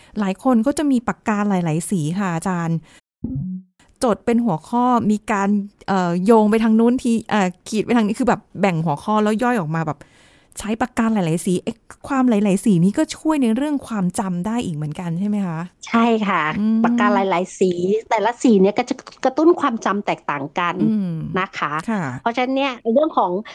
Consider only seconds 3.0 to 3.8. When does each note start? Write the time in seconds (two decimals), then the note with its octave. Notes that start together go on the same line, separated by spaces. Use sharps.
3.24 A#3
3.30 C4
3.35 C#3
3.40 F#3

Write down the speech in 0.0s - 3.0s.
หลายคนก็จะมีปากกาหลาย ๆ สีค่ะอาจารย์